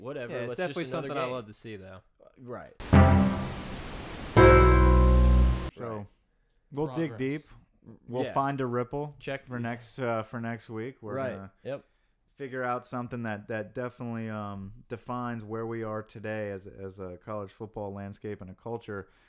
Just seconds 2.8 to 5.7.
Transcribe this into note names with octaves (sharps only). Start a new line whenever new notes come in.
F2 C3 G3
B1 G#2 E4 F#4 C5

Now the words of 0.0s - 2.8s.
Whatever. yeah, it's let's definitely just another something I game. love to see though. Right.